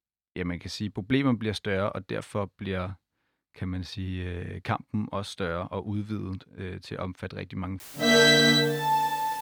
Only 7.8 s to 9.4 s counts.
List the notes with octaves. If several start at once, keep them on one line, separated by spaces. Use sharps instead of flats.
D3 A#3 E5 G6 B6
A5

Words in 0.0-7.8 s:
ja, man kan sige, at problemerne bliver større, og derfor bliver, kan man sige, øh, kampen også større og udvidet øh, til at omfatte rigtig mange